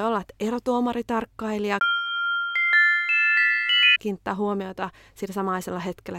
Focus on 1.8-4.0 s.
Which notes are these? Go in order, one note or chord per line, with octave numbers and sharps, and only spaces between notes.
F6
C7
A6
E7
B6
F#7
D#7